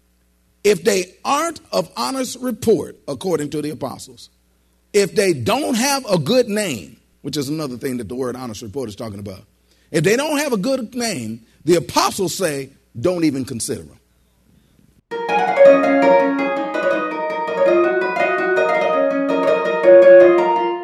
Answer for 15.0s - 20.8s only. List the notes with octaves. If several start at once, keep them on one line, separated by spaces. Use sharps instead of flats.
A#4
A#4 G#5
F#5
A#4 F5
C#5
C#4 D#5
C#4 F5
A#4 C#5
C#4
G#4
D#4
B4 D#5
C#5
D#4 D#5
A#4
A#4
A#4 D#5
C#5
F4 D#5
F#4
B4
F5
F#4 D#5
F#4
A#4 D#5
F5
A#4
D#5
C#4
C#4
A#4 D#5
C#5
A#4 D#5
A#4 D#5
F4 C#5
F4 C#5
F4 D#5
A#4 A#5
F4